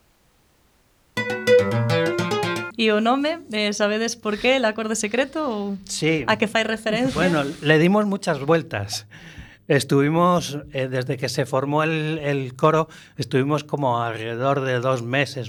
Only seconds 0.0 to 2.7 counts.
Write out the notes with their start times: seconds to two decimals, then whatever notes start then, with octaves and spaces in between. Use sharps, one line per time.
1.17 B4
1.30 F#4
1.47 B4
1.59 G2
1.71 A#2
1.90 E3
2.06 F4
2.18 F3
2.31 G#4
2.43 F3
2.56 F4